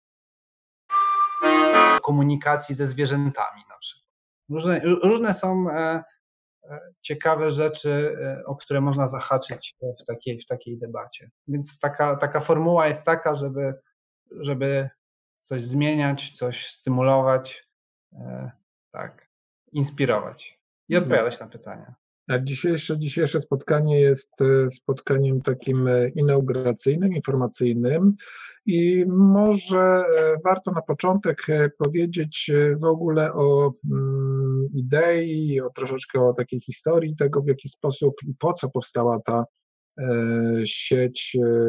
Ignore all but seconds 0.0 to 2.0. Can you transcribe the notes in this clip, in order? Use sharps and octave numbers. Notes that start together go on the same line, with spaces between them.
D6
D#3 D#4 F4
F2 F#3 A3 D#6